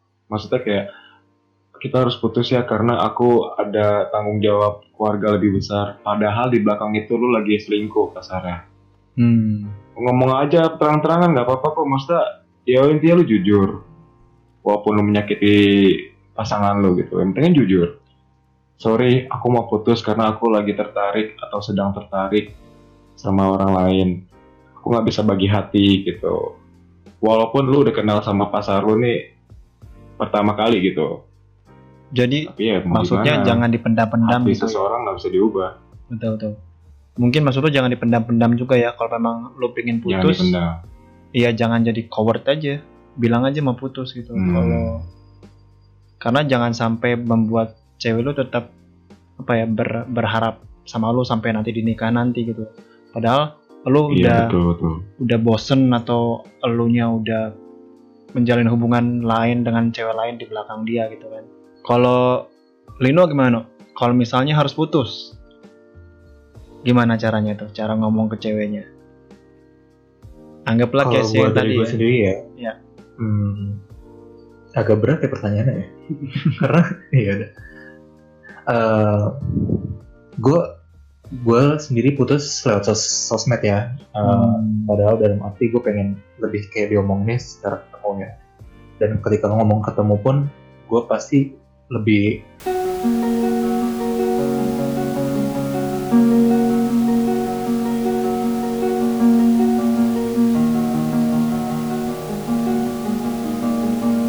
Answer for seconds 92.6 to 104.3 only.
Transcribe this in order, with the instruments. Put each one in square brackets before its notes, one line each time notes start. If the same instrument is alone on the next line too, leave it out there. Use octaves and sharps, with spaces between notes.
[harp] F#4
F#3
A#3
A#4
F#4
F#3
A#3
A#4
F#4
C#3
G#3
C#3
F#4
C#3
G#3
C#3
F#4
F#3
A#3
A#4
F#4
F#3
A#3
A#4
F#4
F#3
A#3
A#4
F#4
F#3
A#3
A#4
F#4
A#2
A#3
A#4
F#4
A#2
A#3
A#4
A#3
D#3
F#3
D#3
A#3
D#3
F#3
D#3
F#4
A#2
G#3
A#2
F#4
A#2
G#3
A#2
D#4
A#2
G#3
A#2